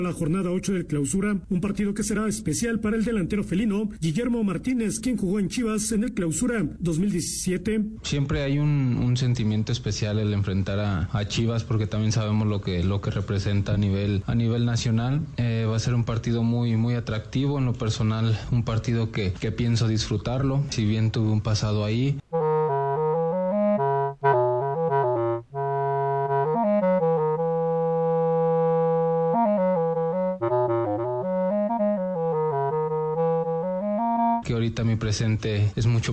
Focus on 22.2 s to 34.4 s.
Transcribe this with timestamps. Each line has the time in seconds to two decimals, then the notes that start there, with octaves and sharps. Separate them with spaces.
22.33 E3
22.41 D#3
22.69 C#3
22.96 D#3
23.14 E3
23.32 F#3
23.52 G#3
23.78 C#3
24.24 C#3
24.33 B2
24.61 C#3
24.75 E3
24.90 C#3
25.03 B2
25.16 A#2
25.53 C#3
26.27 C#3
26.45 D#3
26.55 A#3
26.64 G#3
26.81 F#3
27.00 E3
27.18 D#3
27.37 E3
29.34 A#3
29.45 G#3
29.58 F#3
29.76 E3
29.95 E3
30.13 F#3
30.41 A#2
30.49 B2
30.68 A#2
30.86 G#2
30.98 A#2
31.05 B2
31.23 F#3
31.50 G#3
31.69 A#3
31.78 G#3
31.97 F#3
32.15 E3
32.33 D#3
32.52 C#3
32.71 D#3
32.89 D#3
33.16 E3
33.44 E3
33.63 F#3
33.81 G#3
33.98 A#3
34.17 A#3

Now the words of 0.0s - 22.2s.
de la jornada 8 del clausura. Un partido que será especial para el delantero felino Guillermo Martínez, quien jugó en Chivas en el clausura 2017. Siempre hay un, sentimiento especial el enfrentar a, a, Chivas porque también sabemos lo que, lo que representa a nivel, a nivel nacional. Eh, va a ser un partido muy, muy atractivo en lo personal, un partido que, que pienso disfrutarlo. Si bien tuve un pasado ahí,